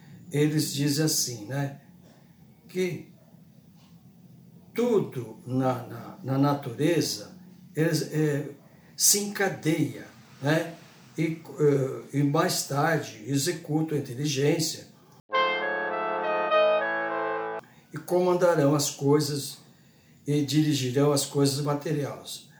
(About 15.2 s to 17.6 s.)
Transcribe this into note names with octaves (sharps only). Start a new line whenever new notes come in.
G#2 F3 A3 C5
C#5
E5
D#5
A2 E3 A3 D#5
C#5
C5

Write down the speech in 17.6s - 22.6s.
e comandarão as coisas e dirigirão as coisas materiais.